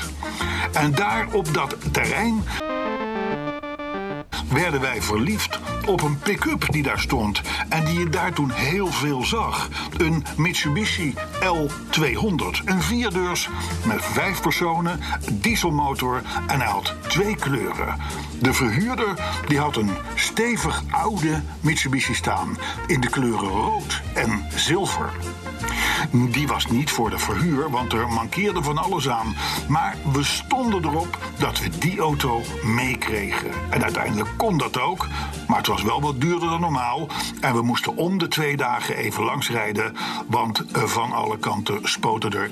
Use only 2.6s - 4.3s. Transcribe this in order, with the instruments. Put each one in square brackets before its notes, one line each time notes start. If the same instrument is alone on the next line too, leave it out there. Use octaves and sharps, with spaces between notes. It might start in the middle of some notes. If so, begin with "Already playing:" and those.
Already playing: [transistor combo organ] D#4
C4
A3
A3
G3
D3
D4
D4
D4
G3
D3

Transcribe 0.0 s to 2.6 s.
En daar op dat terrein